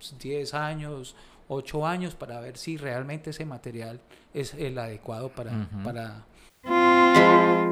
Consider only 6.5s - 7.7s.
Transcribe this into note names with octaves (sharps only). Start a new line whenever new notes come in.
C4 F4
F3 G#3 B5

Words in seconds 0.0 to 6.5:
10 años, 8 años para ver si realmente ese material es el adecuado para, para,